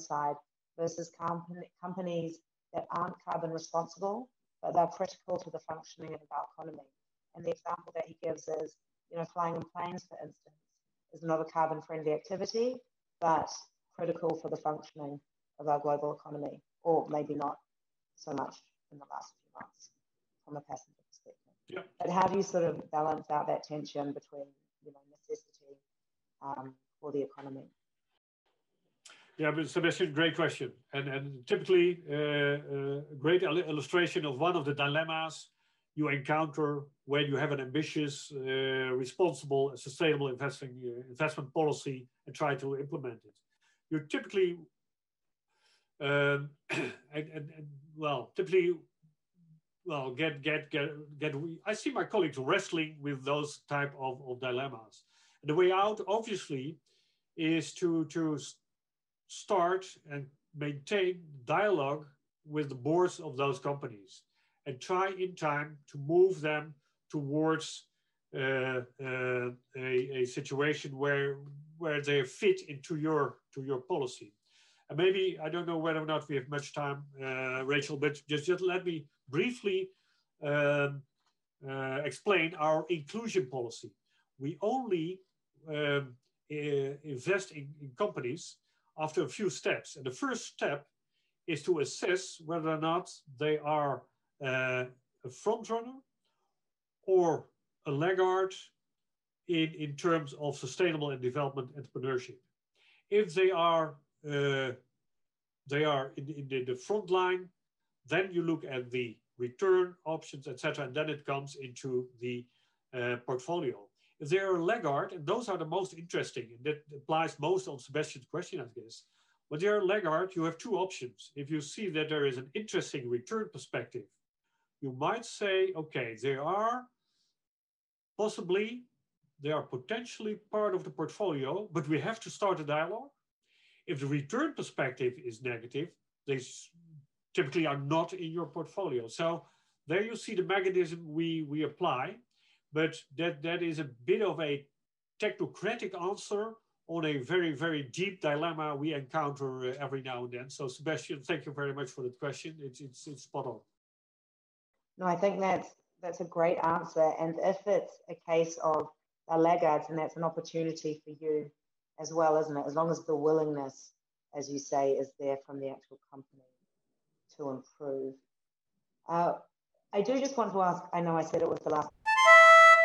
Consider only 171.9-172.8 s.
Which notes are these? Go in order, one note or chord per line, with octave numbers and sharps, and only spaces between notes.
A5
C6
E5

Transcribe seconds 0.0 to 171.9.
side versus companies that aren't carbon responsible, but they're critical to the functioning of our economy? And the example that he gives is, you know, flying in planes, for instance, is not a carbon friendly activity, but critical for the functioning of our global economy, or maybe not so much in the last few months from a passenger perspective. Yep. But how do you sort of balance out that tension between you know, necessity um, for the economy? Yeah, but Sebastian, great question. And, and typically, uh, uh, a great illustration of one of the dilemmas you encounter when you have an ambitious, uh, responsible, sustainable investing uh, investment policy and try to implement it. You typically, um, well, typically well get get get get i see my colleagues wrestling with those type of, of dilemmas and the way out obviously is to to start and maintain dialogue with the boards of those companies and try in time to move them towards uh, uh, a, a situation where where they fit into your to your policy. And maybe I don't know whether or not we have much time, uh, Rachel, but just, just let me briefly um, uh, explain our inclusion policy. We only um, invest in, in companies after a few steps. And the first step is to assess whether or not they are uh, a front runner or a laggard in, in terms of sustainable and development entrepreneurship. If they are uh, they are in, in the, the front line, then you look at the return options, etc., and then it comes into the uh, portfolio. If they are a laggard, and those are the most interesting, and that applies most on Sebastian's question, I guess. When they're a laggard, you have two options. If you see that there is an interesting return perspective, you might say, okay, they are possibly, they are potentially part of the portfolio, but we have to start a dialogue. If the return perspective is negative, they typically are not in your portfolio. So there you see the mechanism we, we apply, but that, that is a bit of a technocratic answer on a very, very deep dilemma we encounter uh, every now and then. So Sebastian, thank you very much for that question. It's, it's, it's spot on. No, I think that's, that's a great answer. And if it's a case of the laggards, and that's an opportunity for you as well, isn't it? As long as the willingness, as you say, is there from the actual company to improve. Uh, I do just want to ask, I know I said it was the last